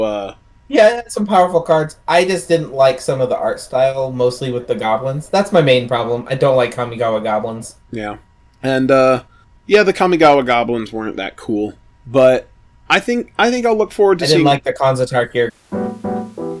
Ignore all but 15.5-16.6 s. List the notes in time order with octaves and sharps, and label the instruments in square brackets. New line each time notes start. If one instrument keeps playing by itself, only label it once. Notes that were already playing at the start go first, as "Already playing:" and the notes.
[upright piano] A2 G3 B3 F#4
A2 G3 B3 F#4
E3 B3 E4 G4